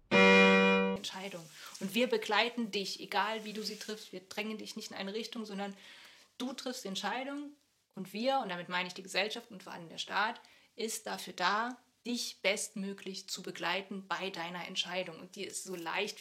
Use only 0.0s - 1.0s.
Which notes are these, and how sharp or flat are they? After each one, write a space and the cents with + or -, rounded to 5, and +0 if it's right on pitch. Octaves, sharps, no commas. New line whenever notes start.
G3 -35 B4 -40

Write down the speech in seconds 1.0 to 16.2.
Entscheidung. Und wir begleiten dich, egal wie du sie triffst. Wir drängen dich nicht in eine Richtung, sondern du triffst die Entscheidung und wir, und damit meine ich die Gesellschaft und vor allem der Staat, ist dafür da, dich bestmöglich zu begleiten bei deiner Entscheidung und dir es so leicht